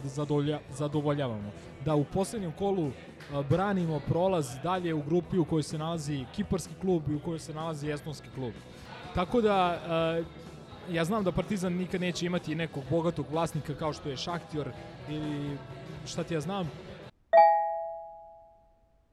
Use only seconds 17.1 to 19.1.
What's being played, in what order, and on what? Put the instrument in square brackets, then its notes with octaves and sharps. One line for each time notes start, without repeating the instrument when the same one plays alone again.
[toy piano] E5 G#5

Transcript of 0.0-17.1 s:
zadovolja, zadovoljavamo. Da u poslednjem kolu a, branimo prolaz dalje u grupi u kojoj se nalazi kiparski klub i u kojoj se nalazi estonski klub. Tako da, a, ja znam da Partizan nikad neće imati nekog bogatog vlasnika kao što je Šahtjor ili šta ti ja znam,